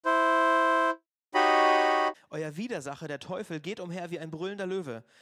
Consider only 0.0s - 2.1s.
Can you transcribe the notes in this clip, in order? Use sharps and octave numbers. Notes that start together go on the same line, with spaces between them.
E4 C5
D#4 F#4 G4 C#5 D#5 B5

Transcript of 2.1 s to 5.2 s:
Euer Widersacher, der Teufel, geht umher wie ein brüllender Löwe